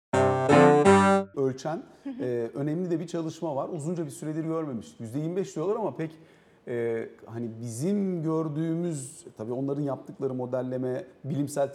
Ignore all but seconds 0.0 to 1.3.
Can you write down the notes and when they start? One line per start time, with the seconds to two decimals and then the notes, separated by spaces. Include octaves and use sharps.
0.13 G2 C3
0.49 D3 F3 C4 F4 A4
0.85 G2 G3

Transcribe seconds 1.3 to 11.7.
ölçen e, önemli de bir çalışma var. Uzunca bir süredir görmemiştik. %25 diyorlar ama pek e, hani bizim gördüğümüz tabii onların yaptıkları modelleme bilimsel